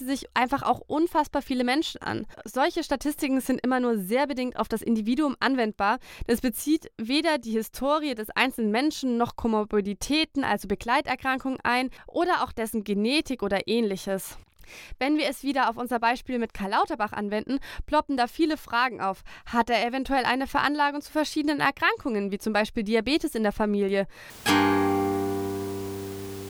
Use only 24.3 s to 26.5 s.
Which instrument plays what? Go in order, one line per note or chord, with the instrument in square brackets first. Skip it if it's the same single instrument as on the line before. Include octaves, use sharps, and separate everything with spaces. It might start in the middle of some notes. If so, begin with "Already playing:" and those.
[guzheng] G2 A#3 G5 G#5